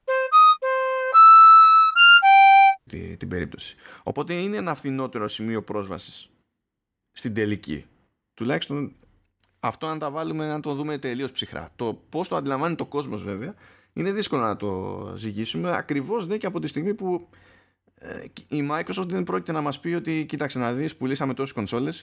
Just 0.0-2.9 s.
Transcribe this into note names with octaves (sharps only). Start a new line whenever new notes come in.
C5
D#6
C5
E6
F6
G5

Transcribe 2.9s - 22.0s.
τη, την περίπτωση. Οπότε είναι ένα φθηνότερο σημείο πρόσβασης στην τελική. Τουλάχιστον αυτό να τα βάλουμε να το δούμε τελείως ψυχρά. Το πώς το αντιλαμβάνει το κόσμος, βέβαια, είναι δύσκολο να το ζυγίσουμε ακριβώς δε και από τη στιγμή που ε, η Microsoft δεν πρόκειται να μας πει ότι κοίταξε να δεις πουλήσαμε τόσες κονσόλες